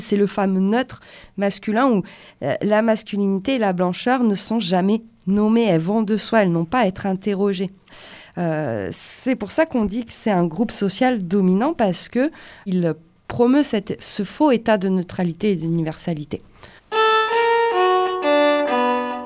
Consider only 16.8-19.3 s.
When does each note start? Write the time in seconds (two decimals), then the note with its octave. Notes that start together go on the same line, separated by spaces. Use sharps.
16.93 A4
17.30 A#4
17.74 F#4
18.23 D4
18.68 B3